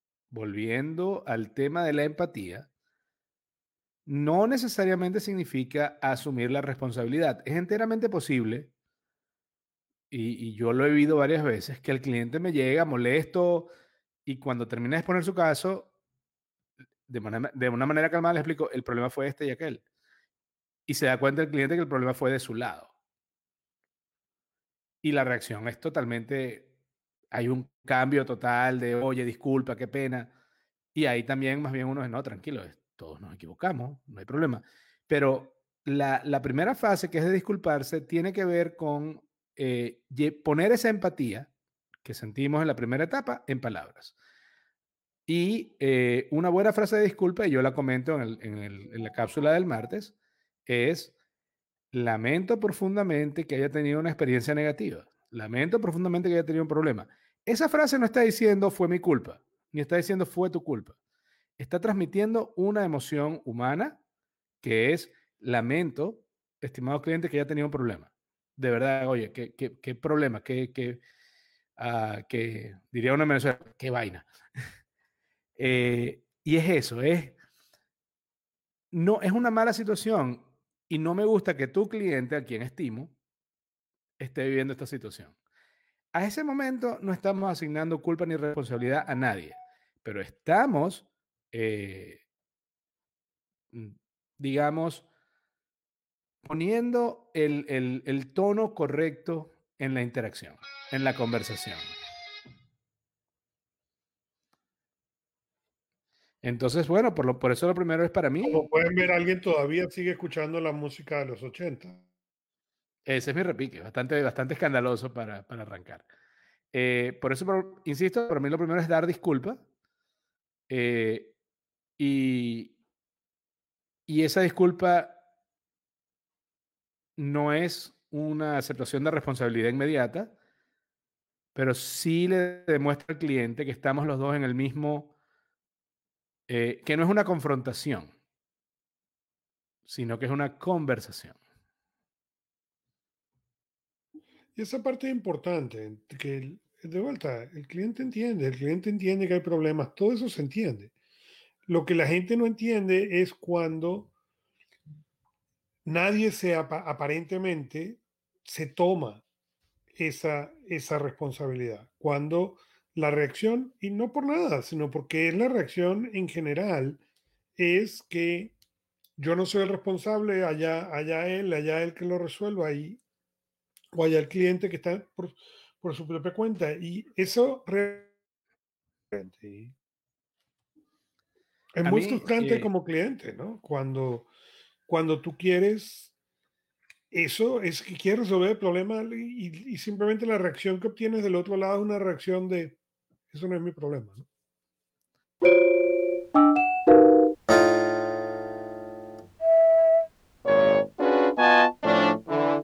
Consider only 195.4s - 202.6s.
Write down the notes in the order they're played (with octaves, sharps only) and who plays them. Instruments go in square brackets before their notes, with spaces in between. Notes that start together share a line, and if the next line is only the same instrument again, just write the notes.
[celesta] F4 F#4 C5 C#5 D7
D4 D#5 G5 D6 E6
F#5 E7
D#4 F#4 G4 A#4 B4 F5
[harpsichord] A2 D#4 F4
[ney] E5
[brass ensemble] G#1 A#2 C#5
C#4 D4 F4 F#4 G#4 B4
B3 F4 F#4 D#5 G#5 A5
A2 F3 C#4 D4
D3 E3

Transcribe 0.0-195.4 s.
volviendo al tema de la empatía, no necesariamente significa asumir la responsabilidad. Es enteramente posible, y, yo lo he vivido varias veces, que el cliente me llega molesto y cuando termina de exponer su caso, de, de una manera calmada le explico, el problema fue este y aquel y se da cuenta el cliente que el problema fue de su lado. Y la reacción es totalmente, hay un cambio total de, oye, disculpa, qué pena. Y ahí también más bien uno es, no, tranquilo, todos nos equivocamos, no hay problema. Pero la, primera fase, que es de disculparse, tiene que ver con eh, poner esa empatía que sentimos en la primera etapa en palabras. Y eh, una buena frase de disculpa, y yo la comento en la cápsula del martes, es lamento profundamente que haya tenido una experiencia negativa. Lamento profundamente que haya tenido un problema. Esa frase no está diciendo fue mi culpa, ni está diciendo fue tu culpa. Está transmitiendo una emoción humana que es lamento, estimado cliente, que haya tenido un problema. De verdad, oye, qué, qué, problema, qué, qué, uh, diría una Venezuela, qué vaina. Eh, y es eso, es, no, es una mala situación y no me gusta que tu cliente, a quien estimo, esté viviendo esta situación. A ese momento no estamos asignando culpa ni responsabilidad a nadie, pero estamos, eh, digamos, poniendo el tono correcto en la interacción, en la conversación. Entonces, bueno, por, lo, por eso lo primero es para mí. Como pueden ver, alguien todavía sigue escuchando la música de los 80. Ese es mi repique, bastante, bastante escandaloso para, para arrancar. Eh, por eso, insisto, para mí lo primero es dar disculpa. Eh, y, y esa disculpa no es una aceptación de responsabilidad inmediata, pero sí le demuestra al cliente que estamos los dos en el mismo eh, que no es una confrontación, sino que es una conversación. Y esa parte es importante, que de vuelta, el cliente entiende, el cliente entiende que hay problemas, todo eso se entiende. Lo que la gente no entiende es cuando nadie se aparentemente se toma esa, esa responsabilidad. Cuando la reacción, y no por nada, sino porque es la reacción en general, es que yo no soy el responsable, allá, allá él, allá él que lo resuelva, ahí, o allá el cliente que está por, su propia cuenta. Y eso es muy frustrante eh, como cliente, ¿no? Cuando, cuando tú quieres eso, es que quieres resolver el problema y, y simplemente la reacción que obtienes del otro lado es una reacción de eso no es mi problema.